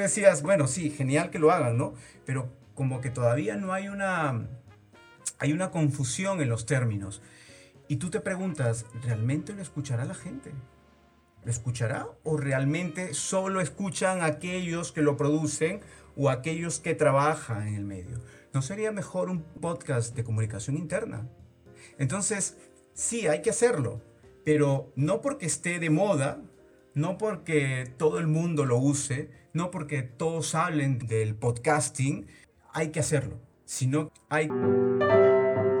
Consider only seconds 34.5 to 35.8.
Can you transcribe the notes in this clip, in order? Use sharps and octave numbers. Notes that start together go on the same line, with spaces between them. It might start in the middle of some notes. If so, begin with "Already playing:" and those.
Already playing: B2 G3
B2 G3
D5
C3 G3 E5
C3 G3